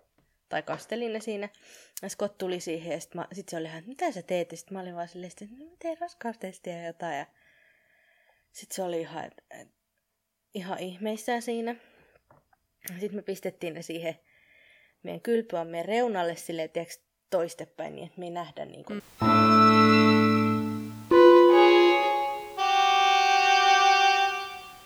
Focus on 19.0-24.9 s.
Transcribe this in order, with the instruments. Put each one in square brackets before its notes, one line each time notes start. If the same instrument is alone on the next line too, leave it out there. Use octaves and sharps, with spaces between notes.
[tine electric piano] A2 [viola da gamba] A3 D4 [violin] E6
[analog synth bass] F4 [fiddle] B4
[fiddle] G#4 C#5
[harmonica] F#4 G4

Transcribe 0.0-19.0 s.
tai kastelin ne siinä. Ja Scott tuli siihen ja sit, mä, sit se oli ihan, että mitä sä teet? Ja sit mä olin vaan silleen, että no, mä teen raskaustestiä ja jotain. Ja sit se oli ihan, et, et, ihan ihmeissään siinä. Sitten me pistettiin ne siihen meidän kylpyamme reunalle silleen, tiedätkö, toistepäin, niin että me ei nähdä niinku Mm.